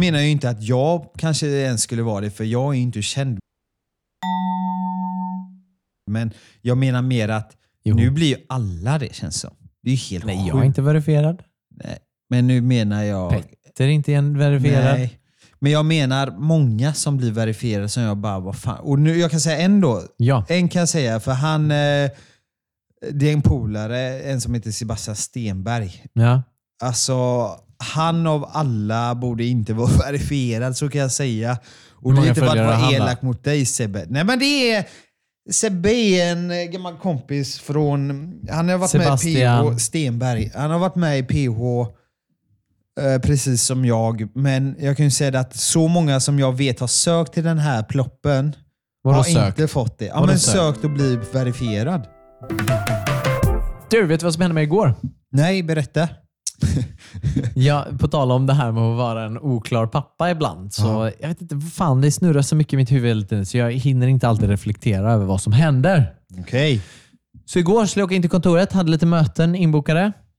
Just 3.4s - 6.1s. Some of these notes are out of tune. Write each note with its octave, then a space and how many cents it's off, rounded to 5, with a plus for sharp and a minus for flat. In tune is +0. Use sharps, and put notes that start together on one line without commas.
F#3 +15 A5 +45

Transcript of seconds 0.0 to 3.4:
menar jag inte att jag kanske ens skulle vara det, för jag är ju inte känd.